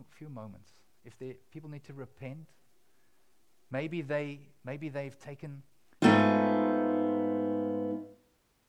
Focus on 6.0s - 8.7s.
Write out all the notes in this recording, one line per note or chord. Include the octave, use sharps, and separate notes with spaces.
G#2 F#3 A3 B3 D#4 F4